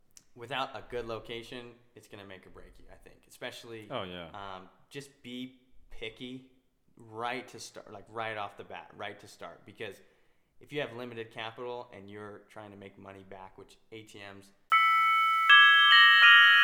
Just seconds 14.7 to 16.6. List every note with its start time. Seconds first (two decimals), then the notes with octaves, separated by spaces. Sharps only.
14.72 E6 B6 C#7
15.49 D6 G#6 E7 G7
15.91 A#6 F#7
16.22 D6 F6 A#6 D#7 F7 F#7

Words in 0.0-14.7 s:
without a good location, it's gonna make or break you. I think, especially Oh yeah. um, just be picky right to start, like right off the bat, right to start. Because if you have limited capital and you're trying to make money back, which ATMs,